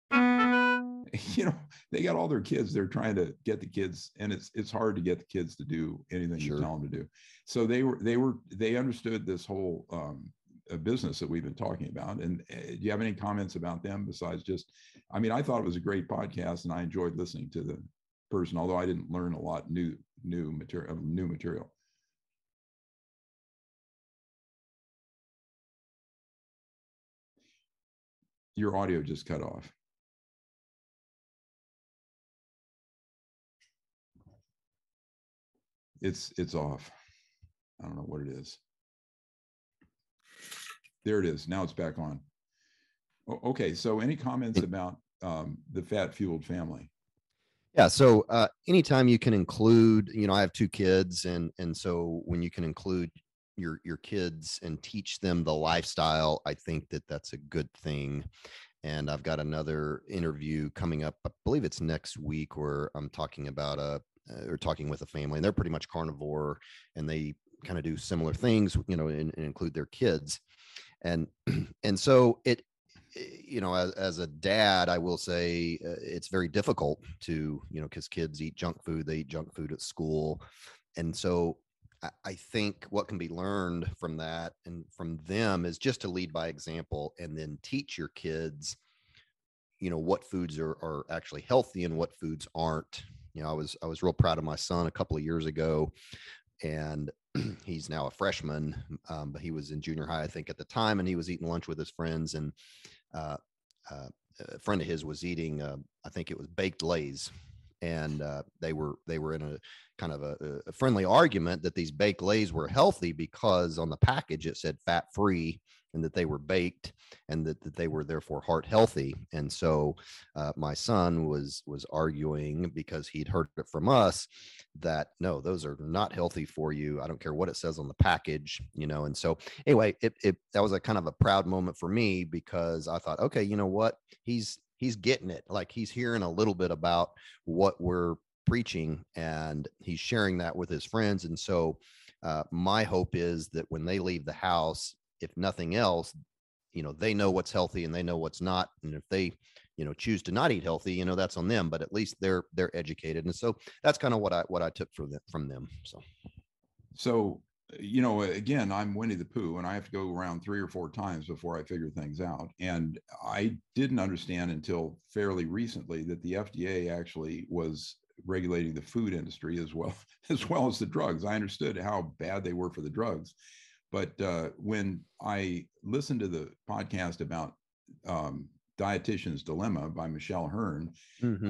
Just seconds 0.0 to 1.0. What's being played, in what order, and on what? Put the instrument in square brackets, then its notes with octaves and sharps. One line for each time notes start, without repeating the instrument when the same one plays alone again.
[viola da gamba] B3 [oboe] C#4
[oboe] A4
B4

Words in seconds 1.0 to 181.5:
you know, they got all their kids. They're trying to get the kids, and it's it's hard to get the kids to do anything sure. you tell them to do. So they were they were they understood this whole um, a business that we've been talking about. And uh, do you have any comments about them besides just, I mean, I thought it was a great podcast and I enjoyed listening to the person, although I didn't learn a lot new, new material, new material. Your audio just cut off. It's it's off. I don't know what it is. There it is. Now it's back on. okay. So, any comments about um, the fat fueled family? Yeah. So, uh, anytime you can include, you know, I have two kids, and and so when you can include your your kids and teach them the lifestyle, I think that that's a good thing. And I've got another interview coming up. I believe it's next week, where I'm talking about a uh, or talking with a family, and they're pretty much carnivore, and they kind of do similar things, you know, and, and include their kids. And and so it you know as, as a dad i will say uh, it's very difficult to you know because kids eat junk food they eat junk food at school and so I, think what can be learned from that and from them is just to lead by example and then teach your kids you know what foods are, are actually healthy and what foods aren't you know i was i was real proud of my son a couple of years ago and he's now a freshman, um, but he was in junior high, I think, at the time, and he was eating lunch with his friends. And uh, uh, a friend of his was eating, uh, I think it was baked Lay's, and uh, they were they were in a kind of a, a, friendly argument that these baked Lay's were healthy because on the package it said fat free and that they were baked and that, that they were therefore heart healthy. And so uh, my son was was arguing because he'd heard it from us that no those are not healthy for you. I don't care what it says on the package you know? And so anyway it, it that was a kind of a proud moment for me because i thought okay you know what? He's he's getting it. Like he's hearing a little bit about what we're preaching and he's sharing that with his friends. And so uh, my hope is that when they leave the house if nothing else you know they know what's healthy and they know what's not. And if they you know choose to not eat healthy you know that's on them but at least they're they're educated. And so that's kind of what i what i took from them from them so. So you know, again, I'm Winnie the Pooh, and I have to go around three or four times before I figure things out. And I didn't understand until fairly recently that the FDA actually was regulating the food industry as well as well as the drugs. I understood how bad they were for the drugs, but uh, when I listened to the podcast about um, Dietitian's Dilemma by Michelle Hurn, mm-hmm.